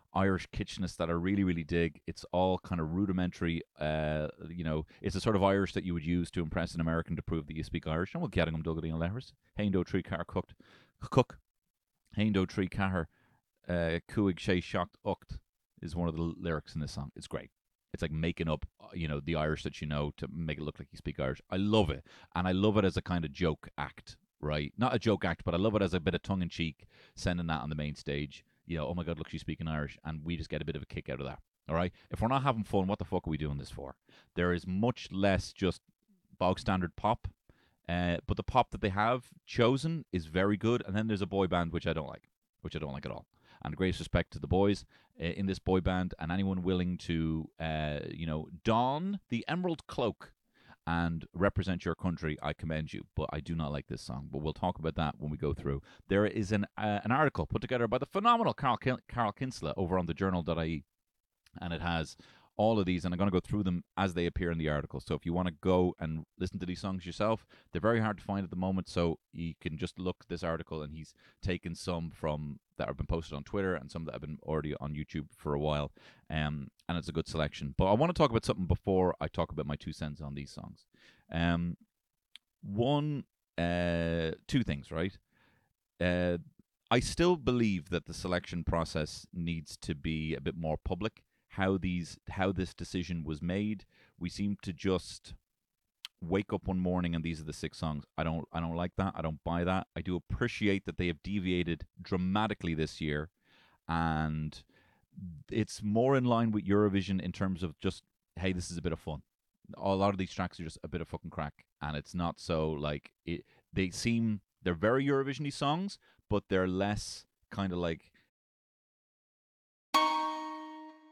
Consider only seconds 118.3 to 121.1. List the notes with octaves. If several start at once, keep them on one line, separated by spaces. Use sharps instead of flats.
D#4 C#6